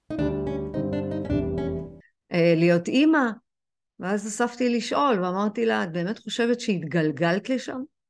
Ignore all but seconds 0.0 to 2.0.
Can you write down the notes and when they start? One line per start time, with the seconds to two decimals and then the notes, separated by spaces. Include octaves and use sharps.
0.10 D#4
0.19 D2 D3 G3 D4
0.47 C#4
0.74 G2 D3 G3 C4 D#4
0.93 D4
1.11 D#4
1.25 C#4
1.30 F1 E2 C3 E3 G3 D4
1.58 C#4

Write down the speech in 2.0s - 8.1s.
אה, להיות אימא. ואז אספתי לשאול, ואמרתי לה, את באמת חושבת שהתגלגלת לשם?